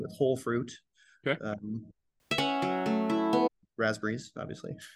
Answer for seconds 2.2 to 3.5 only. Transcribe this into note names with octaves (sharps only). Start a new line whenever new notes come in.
E5
C#4 F#5
F#3
A3
E4
B3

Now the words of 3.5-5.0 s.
raspberries, obviously.